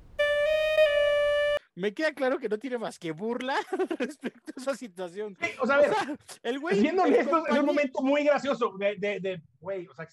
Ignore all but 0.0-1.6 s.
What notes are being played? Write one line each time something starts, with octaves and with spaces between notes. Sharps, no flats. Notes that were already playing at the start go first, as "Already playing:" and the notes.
D5
D#5
D#5
D5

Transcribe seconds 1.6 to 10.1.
me queda claro que no tiene más que burla respecto a esa situación. sí, o sea, a ver, O sea, el güey. siendo el honestos, es un momento muy gracioso de, de, de, güey, o sea, que